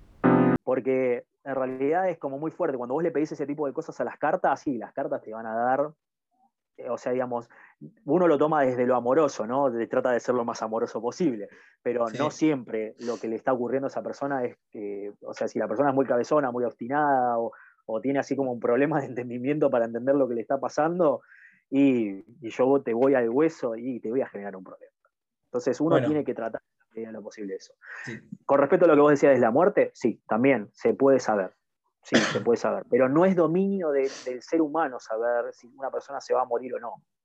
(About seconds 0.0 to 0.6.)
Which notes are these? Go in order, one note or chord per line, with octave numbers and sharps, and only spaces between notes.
C3 F3 B3 D4